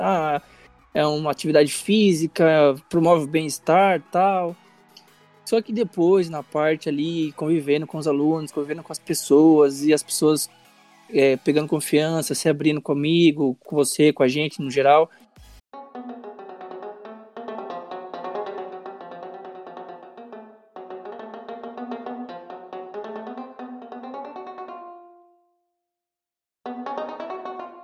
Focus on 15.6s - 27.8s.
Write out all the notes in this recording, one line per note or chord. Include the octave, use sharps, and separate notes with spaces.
C#4
B3
A#3
G#3
G3
F#3
F#3
F#3
G#3
A3
A#3
A3
G3
F3
F#3
F3
F#3
G#3
G3
F#3
F#3
G3
F3
F3
F#3
G3
F#3
F#3
F3
F#3
F3
F#3
A#3
A3
F#3
F#3
G#3
A#3
A3
A#3
A#3
A#3
B3
A#3
B3
F3
F#3
F#3
G#3
A3
A3
B3
C4
B3
A#3
B3
C4
C#4
D4
F#4
F#4
F#4
F4
B3
C#4
D#4
D#4
E4
F#4
F#4
F4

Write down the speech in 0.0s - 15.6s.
Ah, é uma atividade física, promove o bem-estar tal. Só que depois, na parte ali, convivendo com os alunos, convivendo com as pessoas, e as pessoas é, pegando confiança, se abrindo comigo, com você, com a gente no geral,